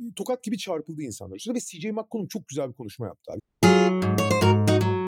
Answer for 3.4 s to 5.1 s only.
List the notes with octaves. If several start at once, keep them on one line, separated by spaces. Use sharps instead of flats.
F#3 F4 G#4
G#2
C#5
C5
G#2 F#4 A#4
D#4 F#4
F#3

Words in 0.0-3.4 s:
tokat gibi çarpıldı insanlar üstüne ve CJ McCollum çok güzel bir konuşma yaptı abi.